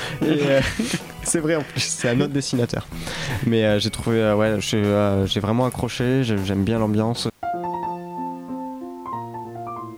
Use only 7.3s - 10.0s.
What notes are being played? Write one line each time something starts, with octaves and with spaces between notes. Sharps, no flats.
F5
F3
A5
A#5
F3 A5
C4
C4
F4
C6
A#2 A#5
A5
A#2
F5
D6
A2 C6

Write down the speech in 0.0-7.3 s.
Et, euh, c'est vrai en plus, c'est un autre dessinateur. Mais euh, j'ai trouvé, euh, ouais, j'ai euh, j'ai vraiment accroché. J'aime j'aime bien l'ambiance.